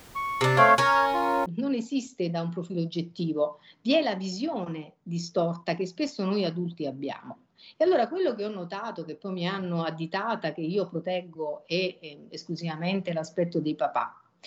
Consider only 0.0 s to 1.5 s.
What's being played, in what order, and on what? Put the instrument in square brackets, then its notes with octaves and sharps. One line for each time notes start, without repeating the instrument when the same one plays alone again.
[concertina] C#6
[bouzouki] C3 D4
[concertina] A3 C#5 F5 [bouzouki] C4
[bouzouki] C#4 A#4 [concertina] C#5
[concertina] F4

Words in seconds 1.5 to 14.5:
non esiste da un profilo oggettivo, vi è la visione distorta che spesso noi adulti abbiamo. E allora quello che ho notato, che poi mi hanno additata, che io proteggo è eh, esclusivamente l'aspetto dei papà.